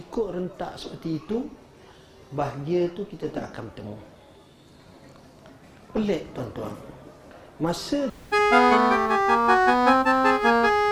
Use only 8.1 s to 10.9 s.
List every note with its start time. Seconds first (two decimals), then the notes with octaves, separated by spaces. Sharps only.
8.32 G#4 G#5
8.52 B3 F5
8.71 A3 F#5
8.90 G4 G5
9.09 G4 G#5
9.28 A#3 G#5
9.48 F#4 G#5
9.67 B3 G#5
9.86 C4 G#5
10.05 C4 A5
10.24 G#4 A5
10.44 A#3 G#5
10.63 G#4 G#5